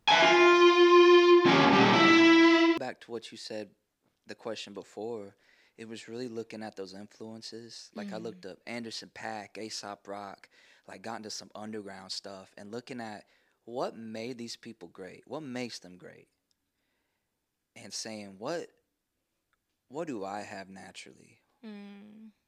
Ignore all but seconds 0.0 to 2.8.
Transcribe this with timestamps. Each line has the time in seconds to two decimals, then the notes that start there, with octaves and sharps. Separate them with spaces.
0.08 E5 G#5
0.22 F4
1.46 D#2 C#4
1.73 A#2 G3
1.93 E4